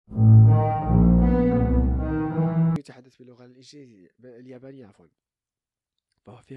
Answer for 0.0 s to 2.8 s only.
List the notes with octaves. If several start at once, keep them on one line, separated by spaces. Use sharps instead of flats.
A1
D#3
A#1
B3
C2
D#3
E3